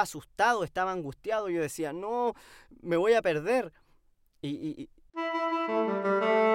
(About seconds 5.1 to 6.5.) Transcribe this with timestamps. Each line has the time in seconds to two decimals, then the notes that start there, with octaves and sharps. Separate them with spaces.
5.16 E4
5.34 E4
5.51 E4
5.68 A3
5.86 G3
6.04 G3
6.21 A3